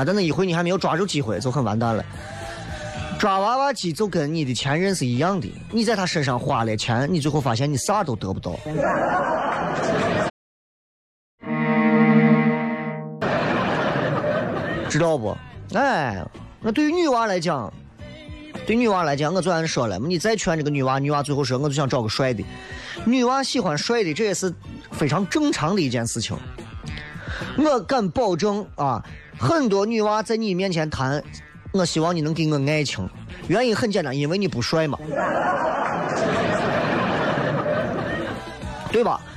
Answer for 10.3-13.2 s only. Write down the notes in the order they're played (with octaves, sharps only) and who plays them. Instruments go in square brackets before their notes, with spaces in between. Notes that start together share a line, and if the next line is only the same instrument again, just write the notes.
[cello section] D#3 A3 A#3